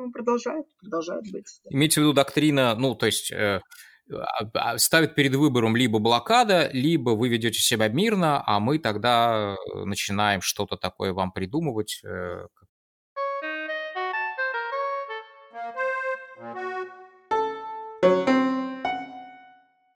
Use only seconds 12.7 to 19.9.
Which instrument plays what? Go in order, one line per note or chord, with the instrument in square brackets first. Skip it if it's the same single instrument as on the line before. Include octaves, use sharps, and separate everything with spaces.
[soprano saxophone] C#5
D#4
D#5
F#4
A5
C5
A#4
C#5
A4
[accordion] A#3
C5
A#2
F#4
[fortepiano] A4
F#3
C4
F#5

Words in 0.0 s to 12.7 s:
продолжает, продолжает быть. Имейте в виду доктрина, ну, то есть э, а, а, ставит перед выбором либо блокада, либо вы ведете себя мирно, а мы тогда начинаем что-то такое вам придумывать, э,